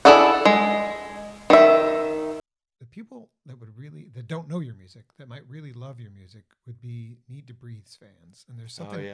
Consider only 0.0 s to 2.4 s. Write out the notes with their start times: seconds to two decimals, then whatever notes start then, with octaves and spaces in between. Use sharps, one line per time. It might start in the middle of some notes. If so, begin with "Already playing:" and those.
0.05 E4 G#4 A4 D5 F#5
0.45 G#3
1.50 D#3 E5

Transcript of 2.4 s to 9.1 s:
the people that would really that don't know your music that might really love your music would be Need to Breathe's fans. And there's Oh, something yeah.